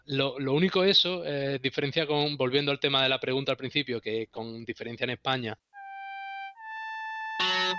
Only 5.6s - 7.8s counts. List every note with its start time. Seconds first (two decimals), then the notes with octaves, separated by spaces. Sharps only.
5.75 G5
6.58 A5
7.41 F#3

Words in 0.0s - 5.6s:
Lo, lo único eso, diferencia con, volviendo al tema de la pregunta al principio, que con diferencia en España,